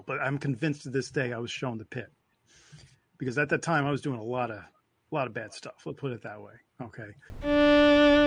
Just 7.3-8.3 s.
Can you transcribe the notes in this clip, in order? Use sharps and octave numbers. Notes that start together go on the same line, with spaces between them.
D4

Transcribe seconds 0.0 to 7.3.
But I'm convinced to this day I was shown the pit because at that time I was doing a lot of a lot of bad stuff. Let's put it that way. Okay.